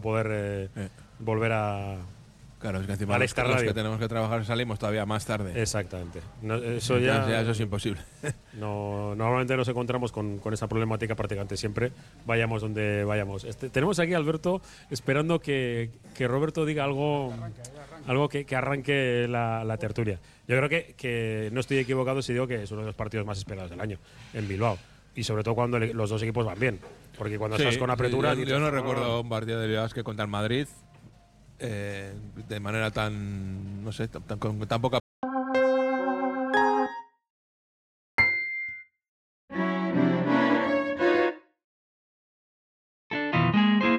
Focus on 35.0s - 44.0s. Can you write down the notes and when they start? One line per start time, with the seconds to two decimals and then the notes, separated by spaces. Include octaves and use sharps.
35.23 C4
35.55 C5
35.99 F#3
36.54 G#4 A#5 G#6
38.18 C7
39.51 F#3 C#4 E4
39.91 C3 F3 F#3 C4 D4 E4
40.27 A#3 C#4 D4 E4 B4
40.61 C#5
40.98 D#4 F4 F#4 B4 C#5
43.11 D4 E4 A4
43.33 F2 B2 D#3 E3 D#4 F4
43.54 G#3 A#3 G#4
43.81 A#3 E4 G#4 C5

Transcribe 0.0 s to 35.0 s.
poder eh, Eh. volver a. Claro, es que encima los, los que tenemos que trabajar salimos todavía más tarde. Exactamente. No, eso ya. eso es imposible. No, normalmente nos encontramos con, con esa problemática prácticamente siempre, vayamos donde vayamos. Este, tenemos aquí a Alberto esperando que, que Roberto diga algo, algo que, que arranque la, la tertulia. Yo creo que, que no estoy equivocado si digo que es uno de los partidos más esperados del año en Bilbao. Y sobre todo cuando los dos equipos van bien. Porque cuando Sí, estás con sí, apertura. yo, yo no "Ah". recuerdo un partido de Bilbao que contra el Madrid eh, de manera tan, no sé, tan, tan- con tan poca